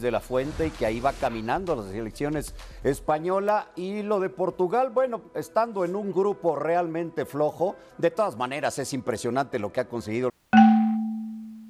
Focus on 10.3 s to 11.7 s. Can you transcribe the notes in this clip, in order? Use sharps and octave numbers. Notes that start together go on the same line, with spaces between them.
A3 G5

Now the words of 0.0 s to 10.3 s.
de la Fuente y que ahí va caminando las elecciones española y lo de Portugal, bueno, estando en un grupo realmente flojo, de todas maneras es impresionante lo que ha conseguido